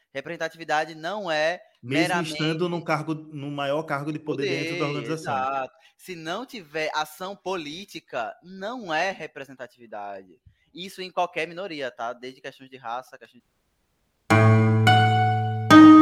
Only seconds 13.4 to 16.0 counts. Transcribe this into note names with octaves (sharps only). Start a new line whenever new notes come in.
A2
F#5
D#4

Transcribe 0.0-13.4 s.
Representatividade não é Mesmo meramente... estando no cargo, no maior cargo de poder, poder dentro da organização. Exato. Se não tiver ação política, não é representatividade. Isso em qualquer minoria, tá? Desde questões de raça, questões